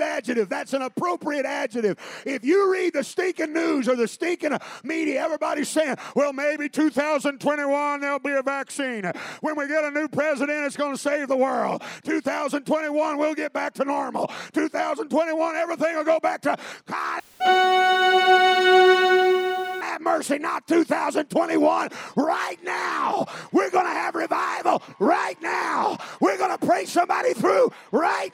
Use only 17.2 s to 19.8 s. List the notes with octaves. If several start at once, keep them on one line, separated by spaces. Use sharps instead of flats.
F#4 F#5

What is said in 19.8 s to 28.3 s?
have mercy, not 2021. Right now, we're going to have revival right now. We're going to pray somebody through right